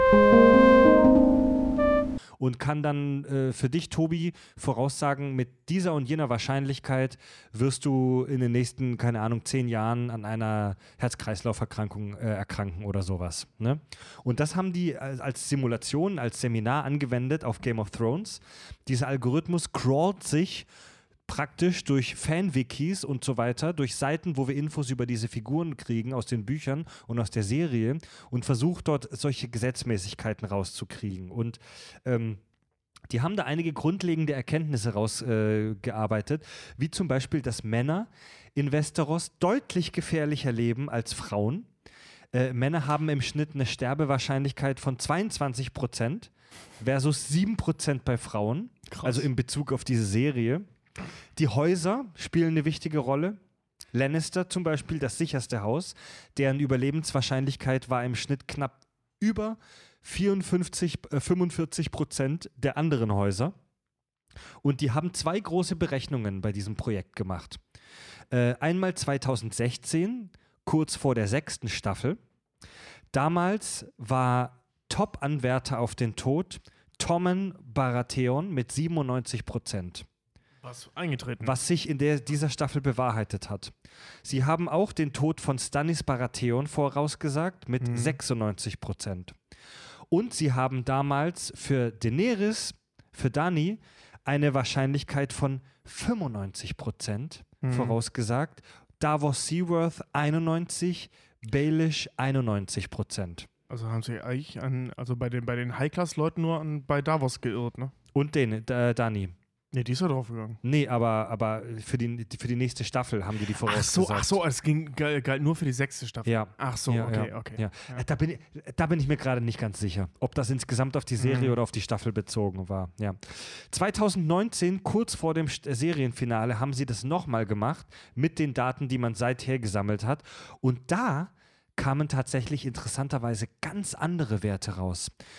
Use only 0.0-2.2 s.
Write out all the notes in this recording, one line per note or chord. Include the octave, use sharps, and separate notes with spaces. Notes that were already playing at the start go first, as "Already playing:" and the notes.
Already playing: C5
G#3
A#3
C4
D#4
C4
D4
D5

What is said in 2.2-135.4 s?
und kann dann äh, für dich, Tobi, voraussagen, mit dieser und jener Wahrscheinlichkeit wirst du in den nächsten, keine Ahnung, zehn Jahren an einer Herz-Kreislauf-Erkrankung äh, erkranken oder sowas. Ne? Und das haben die als, Simulation, als Seminar angewendet auf Game of Thrones. Dieser Algorithmus crawlt sich praktisch durch Fanwikis und so weiter, durch Seiten, wo wir Infos über diese Figuren kriegen aus den Büchern und aus der Serie und versucht dort solche Gesetzmäßigkeiten rauszukriegen. Und ähm, die haben da einige grundlegende Erkenntnisse rausgearbeitet, äh, wie zum Beispiel, dass Männer in Westeros deutlich gefährlicher leben als Frauen. Äh, Männer haben im Schnitt eine Sterbewahrscheinlichkeit von 22 Prozent versus 7 Prozent bei Frauen. Krass. Also in Bezug auf diese Serie. Die Häuser spielen eine wichtige Rolle. Lannister zum Beispiel, das sicherste Haus, deren Überlebenswahrscheinlichkeit war im Schnitt knapp über 54, äh, 45 Prozent der anderen Häuser. Und die haben zwei große Berechnungen bei diesem Projekt gemacht. Äh, einmal 2016, kurz vor der sechsten Staffel. Damals war Top-Anwärter auf den Tod Tommen Baratheon mit 97 Prozent Was eingetreten. was sich in der, dieser Staffel bewahrheitet hat. Sie haben auch den Tod von Stannis Baratheon vorausgesagt mit 96 Prozent. Und sie haben damals für Daenerys, für Dani, eine Wahrscheinlichkeit von 95 Prozent vorausgesagt. Davos Seaworth 91, Baelish 91 Prozent. Also haben sie eigentlich an, also bei den, bei den High-Class-Leuten nur an, bei Davos geirrt, ne? Und den, äh, Dani. Ne, die ist ja draufgegangen. Nee, aber, aber für, die, für die nächste Staffel haben die die Ach vorausgesagt. so, ach so, es ging, galt, nur für die sechste Staffel. Ja. Ach so, Ja, okay, ja, okay. Ja. Äh, Da, bin ich, da bin ich mir gerade nicht ganz sicher, ob das insgesamt auf die Serie Mhm. oder auf die Staffel bezogen war. Ja. 2019, kurz vor dem St- Serienfinale, haben sie das nochmal gemacht mit den Daten, die man seither gesammelt hat. Und da kamen tatsächlich interessanterweise ganz andere Werte raus.